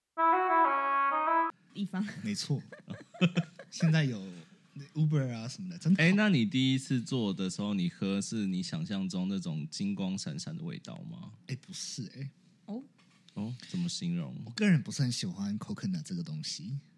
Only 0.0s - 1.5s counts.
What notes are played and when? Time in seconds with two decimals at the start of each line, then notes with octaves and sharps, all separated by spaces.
0.18 E4
0.33 F#4
0.49 E4
0.65 C#4
1.12 D#4
1.27 E4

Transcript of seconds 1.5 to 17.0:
地方。没错。现在有 Uber 啊什么的，真的好。哎，那你第一次做的时候，你喝是你想象中那种金光闪闪的味道吗？哎不是哎、哦，哦，怎么形容我？个人不是很喜欢 coconut 这个东西，